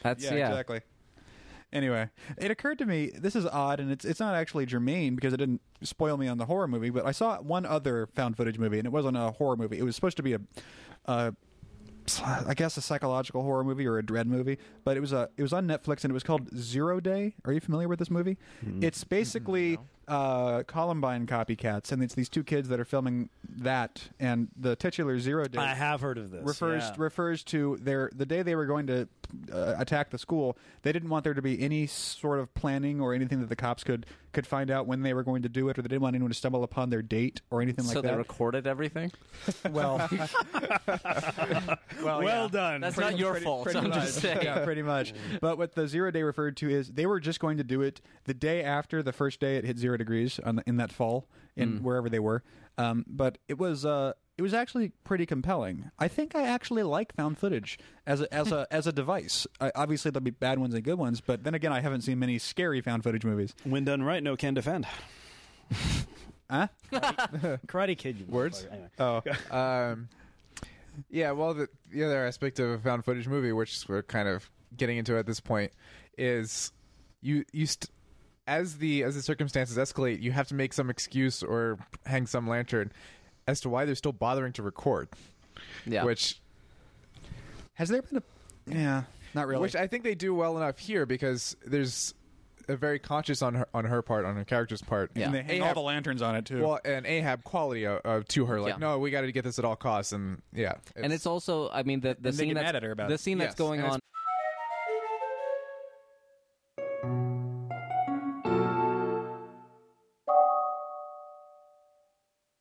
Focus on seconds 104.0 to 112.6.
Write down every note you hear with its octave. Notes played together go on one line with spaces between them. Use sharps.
E6
F#5
D#5
A#5
F5
A4
A5
C5
C#5
C#5
B2
F5
F#5
C#4
B2 F#3 F4 A4
C#5 D5 F#5 G5 C#6 D#6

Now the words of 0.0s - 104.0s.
That's yeah, yeah. exactly. Anyway, it occurred to me this is odd, and it's it's not actually germane because it didn't spoil me on the horror movie. But I saw one other found footage movie, and it wasn't a horror movie. It was supposed to be a, uh, I guess a psychological horror movie or a dread movie. But it was a it was on Netflix, and it was called Zero Day. Are you familiar with this movie? It's basically uh, Columbine copycats, and it's these two kids that are filming that, and the titular Zero Day I have heard of this. refers yeah. refers to their the day they were going to uh, attack the school. They didn't want there to be any sort of planning or anything that the cops could could find out when they were going to do it, or they didn't want anyone to stumble upon their date or anything so like they recorded everything. well, well, well yeah. done. That's Pretty- not your pretty- fault. pretty I'm much. just saying. Yeah, pretty much. But what the zero day referred to is they were just going to do it the day after the first day it hit zero degrees on the, in that fall in wherever they were. Um, but it was uh, it was actually pretty compelling. I think I actually like found footage as a, as a as a device. I, obviously, there'll be bad ones and good ones, but then again, I haven't seen many scary found footage movies. when done right, no can defend. Huh? Karate Kid. Words? Anyway. Oh, Um, yeah, well, the, the other aspect of a found footage movie, which we're kind of getting into at this point, is you you st- as the as the circumstances escalate, you have to make some excuse or hang some lantern as to why they're still bothering to record. Yeah. Which has there been a? Yeah, not really. which I think they do well enough here because there's a very conscious on her on her part, on her character's part. Yeah. and they hang all Ahab- the lanterns on it too. Well, and Ahab quality of, uh, to her, like, Yeah. no, we got to get this at all costs, and yeah, and it's also, I mean, the the And they scene get that's mad at her about the it. scene that's yes, going and on.